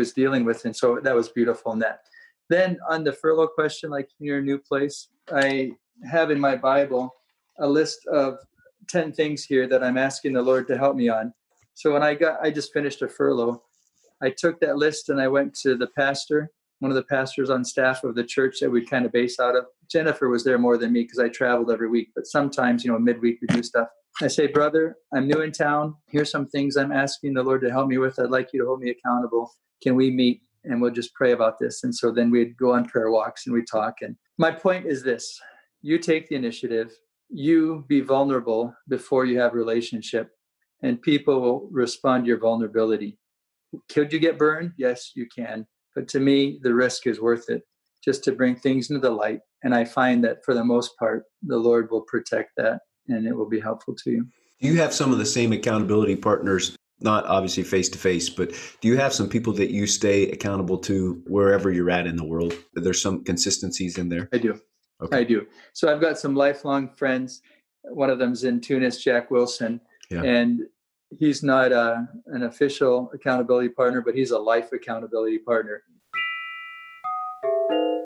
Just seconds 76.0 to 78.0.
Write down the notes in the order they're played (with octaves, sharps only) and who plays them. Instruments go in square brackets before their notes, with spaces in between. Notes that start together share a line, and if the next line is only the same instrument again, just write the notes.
[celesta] E6 B6 D7 D#7 F7
F#5 D#6
G4 G#4 E5
D#4 A4 B4 C5 F5 F7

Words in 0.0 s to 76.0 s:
was dealing with. And so that was beautiful in that. Then on the furlough question, like in your new place, I have in my Bible a list of 10 things here that I'm asking the Lord to help me on. So when I got, I just finished a furlough I took that list and I went to the pastor, one of the pastors on staff of the church that we kind of base out of. Jennifer was there more than me because I traveled every week, but sometimes, you know, midweek we do stuff. I say, brother, I'm new in town. Here's some things I'm asking the Lord to help me with. I'd like you to hold me accountable. Can we meet and we'll just pray about this? And so then we'd go on prayer walks and we talk. And my point is this you take the initiative, you be vulnerable before you have relationship, and people will respond to your vulnerability. Could you get burned? Yes, you can. But to me, the risk is worth it just to bring things into the light. And I find that for the most part, the Lord will protect that and it will be helpful to you. Do you have some of the same accountability partners? Not obviously face to face, but do you have some people that you stay accountable to wherever you're at in the world? There's some consistencies in there. I do. Okay. I do. So I've got some lifelong friends. One of them's in Tunis, Jack Wilson. Yeah. And he's not a, uh, an official accountability partner, but he's a life accountability partner.